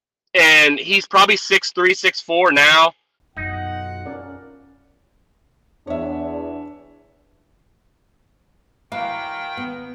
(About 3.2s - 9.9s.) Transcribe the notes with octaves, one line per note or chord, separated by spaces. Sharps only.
B1 F#2 D#4 F4 F#5
C#4 A#4 D5
E2 D4 C#5 E5
D#3 E3 F#3 A#3 F5 G5
B3